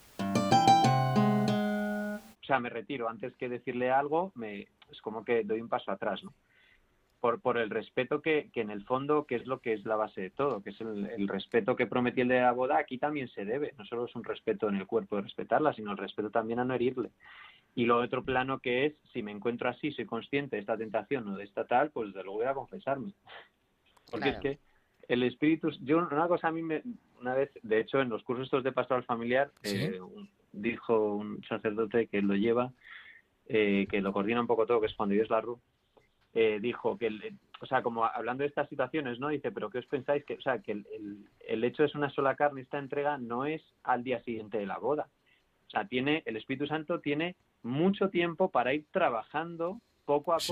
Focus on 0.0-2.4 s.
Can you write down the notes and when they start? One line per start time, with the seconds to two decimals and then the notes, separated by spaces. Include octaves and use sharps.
0.19 G2
0.35 D5
0.51 E3 G5
0.67 G5
0.84 C3 F#5
1.16 G#3
1.48 G#3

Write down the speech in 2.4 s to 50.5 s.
o sea, me retiro. Antes que decirle algo, me, es como que doy un paso atrás, ¿no? Por, por el respeto que, que en el fondo, que es lo que es la base de todo, que es el, el respeto que prometí el de la boda, aquí también se debe. No solo es un respeto en el cuerpo de respetarla, sino el respeto también a no herirle. Y lo otro plano que es, si me encuentro así, soy consciente de esta tentación o de esta tal, pues desde luego voy a confesarme. Porque Claro. es que el espíritu, yo una cosa a mí me, una vez, de hecho en los cursos estos de pastoral familiar, Sí. eh, un- dijo un sacerdote que lo lleva, eh, que lo coordina un poco todo, que es Juan de Dios Larru, eh, dijo que, el- o sea, como hablando de estas situaciones, ¿no? Dice, pero ¿qué os pensáis? que O sea, que el, el, el hecho es una sola carne, esta entrega no es al día siguiente de la boda. O sea, tiene, el Espíritu Santo tiene mucho tiempo para ir trabajando poco a Sí.